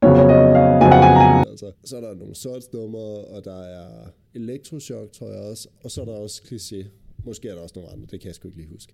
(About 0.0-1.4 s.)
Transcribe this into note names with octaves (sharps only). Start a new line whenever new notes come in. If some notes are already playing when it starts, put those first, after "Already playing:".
F2 C#3 F#3 B3 C#5
C#5
D#5
F5
F2 C#3 F#3 B3 G#5
F#5
G#5
A#5
G#5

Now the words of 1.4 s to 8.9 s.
Altså. Så er der nogle sorts numre, og der er Electroshock, tror jeg også. Og så er der også Cliché. Måske er der også nogle andre, det kan jeg sgu ikke lige huske.